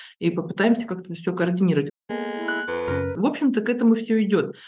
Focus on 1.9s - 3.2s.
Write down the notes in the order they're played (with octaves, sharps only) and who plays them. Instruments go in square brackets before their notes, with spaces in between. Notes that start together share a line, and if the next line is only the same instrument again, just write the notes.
[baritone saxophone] G#3 [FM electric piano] A#3 B3 A4
[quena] E4
[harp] F#6
[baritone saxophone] F2 [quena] B4
[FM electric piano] F#2 C#3 C#4 [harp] A#4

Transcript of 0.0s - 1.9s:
и попытаемся как-то все координировать.